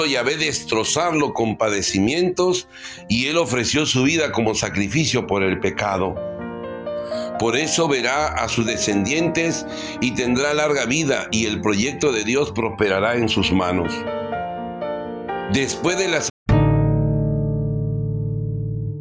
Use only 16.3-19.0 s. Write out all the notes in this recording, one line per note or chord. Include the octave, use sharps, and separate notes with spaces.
A1 A2 D3 D#4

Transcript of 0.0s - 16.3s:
Yahvé destrozarlo con padecimientos y él ofreció su vida como sacrificio por el pecado. Por eso verá a sus descendientes y tendrá larga vida y el proyecto de Dios prosperará en sus manos. Después de las